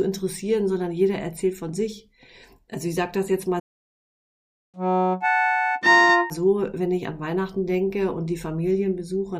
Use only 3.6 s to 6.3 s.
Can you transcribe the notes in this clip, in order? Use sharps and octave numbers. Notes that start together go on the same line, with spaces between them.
F#3
F#5 A5
F4 A#5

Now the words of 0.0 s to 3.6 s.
interessieren, sondern jeder erzählt von sich. Also ich sage das jetzt mal